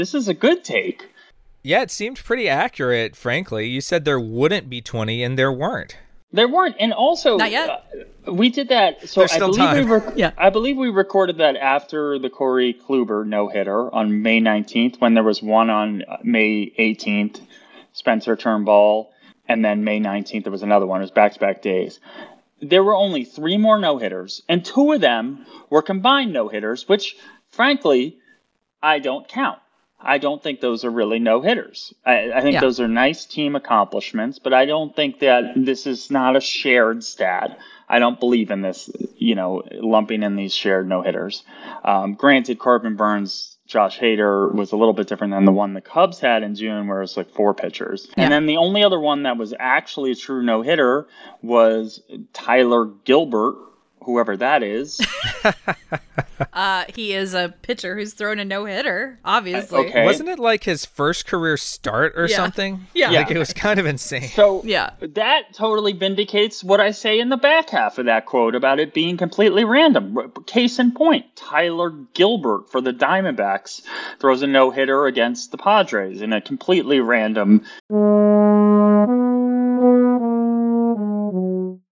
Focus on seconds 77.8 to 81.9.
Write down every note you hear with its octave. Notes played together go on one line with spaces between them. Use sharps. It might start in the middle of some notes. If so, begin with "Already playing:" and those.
G#3
B3
B3
A#3
G#3
F#3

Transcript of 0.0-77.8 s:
This is a good take. Yeah, it seemed pretty accurate, frankly. You said there wouldn't be 20, and there weren't. There weren't, and also Not yet. uh, we did that. So There's I still believe time. we rec- Yeah. I believe we recorded that after the Corey Kluber no hitter on May 19th, when there was one on uh, May 18th, Spencer Turnbull, and then May 19th there was another one. It was back to back days. There were only three more no hitters, and two of them were combined no hitters, which frankly I don't count. I don't think those are really no hitters. I, I think Yeah. those are nice team accomplishments, but I don't think that this is not a shared stat. I don't believe in this, you know, lumping in these shared no hitters. Um, granted, Corbin Burnes, Josh Hader was a little bit different than the one the Cubs had in June, where it was like four pitchers. Yeah. And then the only other one that was actually a true no hitter was Tyler Gilbert, whoever that is. Uh, he is a pitcher who's thrown a no hitter, obviously. okay. Wasn't it like his first career start or Yeah. something? Yeah. Like it was kind of insane. So Yeah. that totally vindicates what I say in the back half of that quote about it being completely random. Case in point, Tyler Gilbert for the Diamondbacks throws a no hitter against the Padres in a completely random,